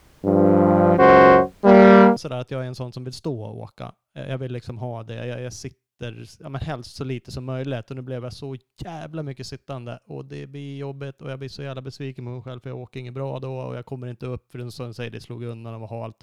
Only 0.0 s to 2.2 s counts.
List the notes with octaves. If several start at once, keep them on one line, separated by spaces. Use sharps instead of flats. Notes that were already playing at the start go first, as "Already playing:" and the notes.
G2 F3
C#2 F#2 F#4 C5
G3 A#3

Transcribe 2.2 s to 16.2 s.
sådär att jag är en sån som vill stå och åka. Jag jag vill liksom ha det. Jag, jag sitter ja, men helst så lite som möjligt och nu blev jag så jävla mycket sittande och det blir jobbigt och jag blir så jävla besviken på mig själv för jag åker inget bra då och jag kommer inte upp för den som säger det slog undan och var halt.